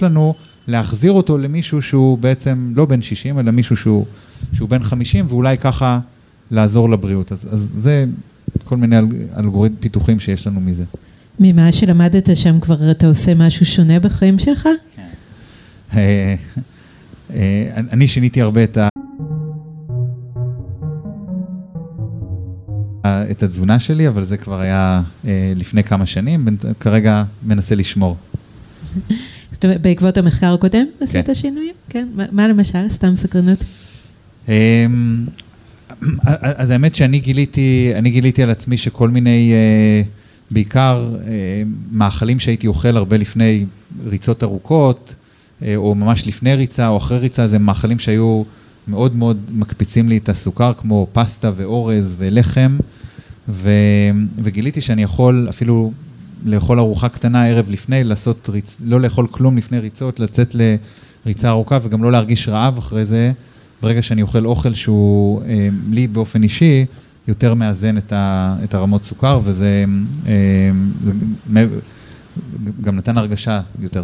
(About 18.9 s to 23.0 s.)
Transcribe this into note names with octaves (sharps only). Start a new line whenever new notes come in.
C#4
D#3
D#3
B2
B2
F#2
D#3
G#3
F#3
E3
A2
F#2
G#2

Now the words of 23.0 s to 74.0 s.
את התזונה שלי, אבל זה כבר היה אה, לפני כמה שנים, כרגע מנסה לשמור. זאת אומרת, בעקבות המחקר הקודם עשית כן. שינויים? כן. מה למשל? סתם סקרנות. אז האמת שאני גיליתי, אני גיליתי על עצמי שכל מיני, בעיקר מאכלים שהייתי אוכל הרבה לפני ריצות ארוכות, או ממש לפני ריצה או אחרי ריצה, זה מאכלים שהיו מאוד מאוד מקפיצים לי את הסוכר, כמו פסטה ואורז ולחם, ו, וגיליתי שאני יכול אפילו לאכול ארוחה קטנה ערב לפני, לעשות ריצ... לא לאכול כלום לפני ריצות, לצאת לריצה ארוכה וגם לא להרגיש רעב אחרי זה. ברגע שאני אוכל אוכל שהוא אה, לי באופן אישי, יותר מאזן את, ה, את הרמות סוכר, וזה אה, זה, גם נתן הרגשה יותר